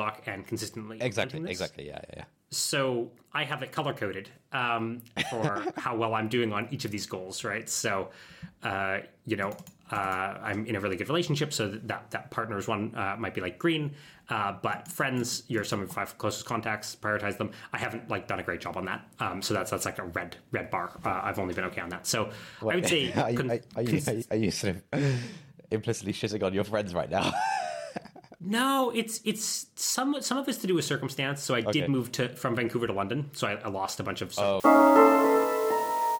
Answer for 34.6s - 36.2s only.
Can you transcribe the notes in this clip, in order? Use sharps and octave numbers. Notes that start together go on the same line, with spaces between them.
C#4 D#4 E5 F5
A4 C6 E6
B4
A#5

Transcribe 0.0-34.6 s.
Doc and consistently Exactly, this. exactly. Yeah, yeah, yeah. So I have it color coded um, for how well I'm doing on each of these goals, right? So, uh, you know, uh, I'm in a really good relationship, so that that partner's one uh, might be like green, uh, but friends, you're some of my five closest contacts. Prioritize them. I haven't like done a great job on that, um, so that's that's like a red red bar. Uh, I've only been okay on that. So I would say are, you, con- are, you, are, you, are you sort of implicitly shitting on your friends right now? No, it's it's some some of it's to do with circumstance. So I Okay. did move to from Vancouver to London, so I, I lost a bunch of social